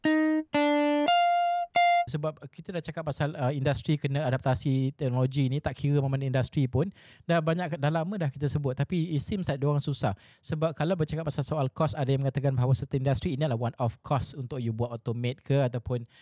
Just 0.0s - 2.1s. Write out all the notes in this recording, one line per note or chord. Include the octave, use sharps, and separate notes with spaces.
D#4
D4
F5
F5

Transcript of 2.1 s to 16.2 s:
Sebab kita dah cakap pasal uh, industri kena adaptasi teknologi ni tak kira mana industri pun dah banyak dah lama dah kita sebut tapi it seems like orang susah sebab kalau bercakap pasal soal cost ada yang mengatakan bahawa certain industry ini adalah one of cost untuk you buat automate ke ataupun